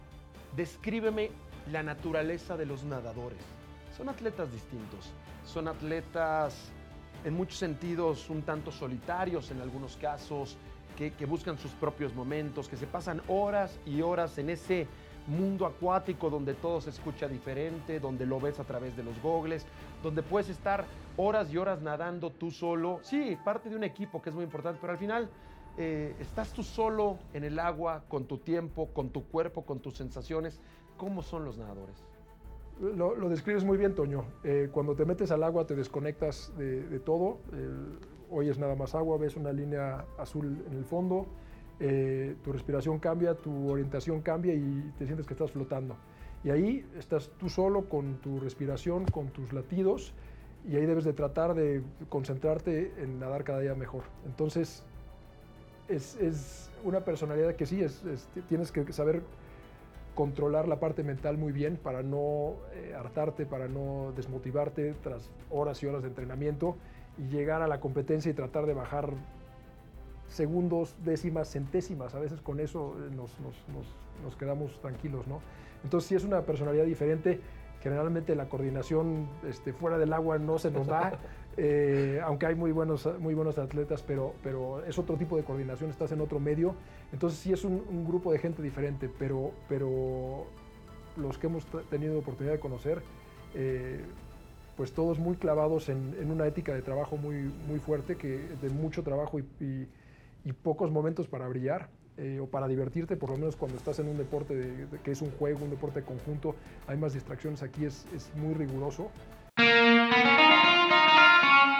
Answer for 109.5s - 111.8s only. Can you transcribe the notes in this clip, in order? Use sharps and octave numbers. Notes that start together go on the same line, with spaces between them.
A#3
B3
C#4
D#4
F4
F4
D#4
D#4
F4
C#4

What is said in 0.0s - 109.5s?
Descríbeme la naturaleza de los nadadores. Son atletas distintos, son atletas en muchos sentidos un tanto solitarios en algunos casos, que, buscan sus propios momentos, que se pasan horas y horas en ese mundo acuático donde todo se escucha diferente, donde lo ves a través de los gogles, donde puedes estar horas y horas nadando tú solo. Sí, parte de un equipo que es muy importante, pero al final eh, estás tú solo en el agua, con tu tiempo, con tu cuerpo, con tus sensaciones. ¿Cómo son los nadadores? Lo, describes muy bien, Toño. Eh, cuando te metes al agua te desconectas de, todo. hoy es nada más agua, ves una línea azul en el fondo eh, tu respiración cambia, tu orientación cambia y te sientes que estás flotando. Y ahí estás tú solo con tu respiración, con tus latidos, y ahí debes de tratar de concentrarte en nadar cada día mejor. Entonces, es, una personalidad que sí, es, tienes que saber controlar la parte mental muy bien para no eh, hartarte, para no desmotivarte tras horas y horas de entrenamiento y llegar a la competencia y tratar de bajar segundos, décimas, centésimas. A veces con eso eh, nos, quedamos tranquilos, ¿no? Entonces, si es una personalidad diferente. Generalmente la coordinación este, fuera del agua no se nos da, eh, aunque hay muy buenos, muy buenos atletas, pero, pero es otro tipo de coordinación, estás en otro medio. Entonces sí es un, grupo de gente diferente, pero, pero los que hemos tenido oportunidad de conocer, eh, pues todos muy clavados en, una ética de trabajo muy, muy fuerte, que, de mucho trabajo y y pocos momentos para brillar eh, o para divertirte, por lo menos cuando estás en un deporte que es un juego, un deporte de conjunto, hay más distracciones, aquí es, es muy riguroso.